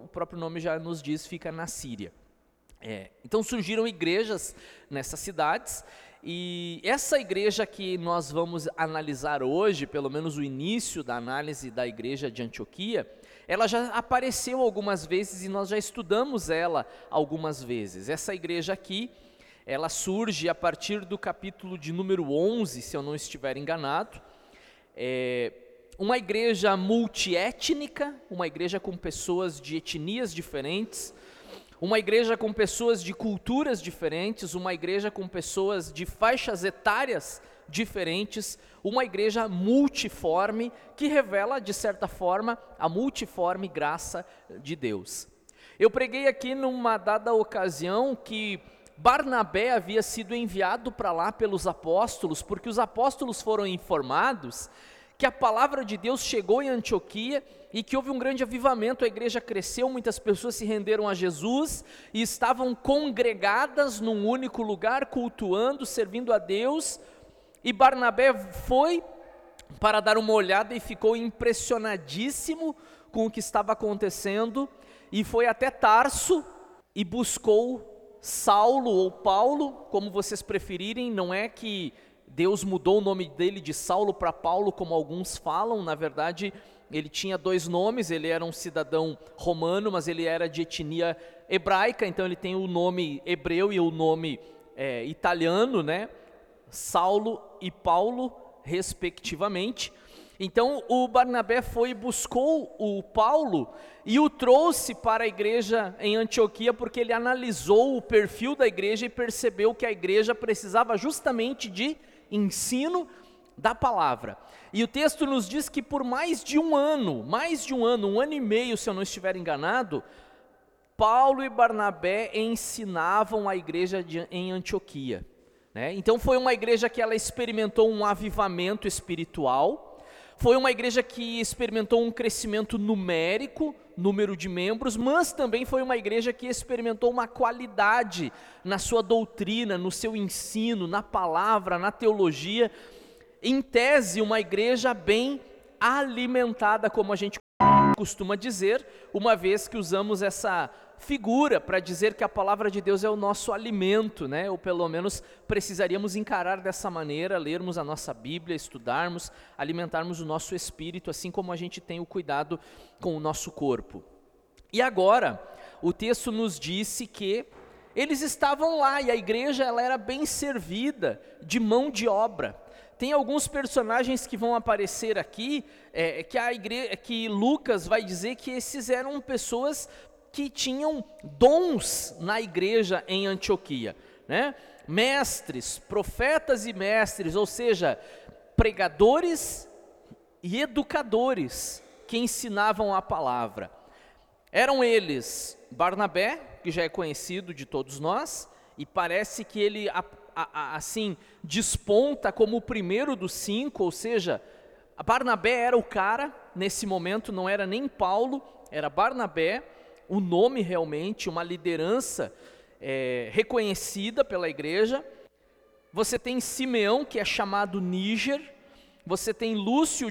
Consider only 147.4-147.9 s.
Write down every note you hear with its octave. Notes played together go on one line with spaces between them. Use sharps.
C#2 B5